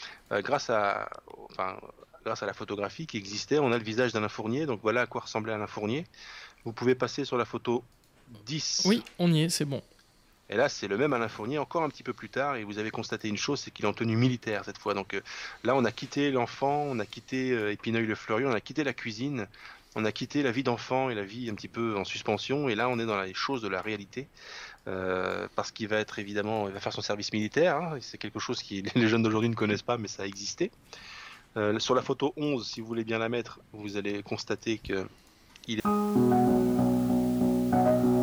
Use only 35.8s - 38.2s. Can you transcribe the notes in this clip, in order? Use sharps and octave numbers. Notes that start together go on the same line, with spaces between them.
G#3 D#6
B2
F#5
B1
B1
B1
B1
B1 F#5
D#5
B2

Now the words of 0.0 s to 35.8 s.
grâce à, enfin, grâce à la photographie qui existait, on a le visage d'Alain Fournier, donc voilà à quoi ressemblait Alain Fournier. Vous pouvez passer sur la photo 10. Oui, on y est, c'est bon. Et là, c'est le même Alain Fournier, encore un petit peu plus tard, et vous avez constaté une chose, c'est qu'il est en tenue militaire cette fois. Donc euh, là, on a quitté l'enfant, on a quitté euh, Épineuil-le-Fleurion, on a quitté la cuisine, on a quitté la vie d'enfant et la vie un petit peu en suspension, et là, on est dans les choses de la réalité. Euh, parce qu'il va être évidemment, il va faire son service militaire. Hein, c'est quelque chose que les jeunes d'aujourd'hui ne connaissent pas, mais ça a existé. Euh, sur la photo 11, si vous voulez bien la mettre, vous allez constater qu'il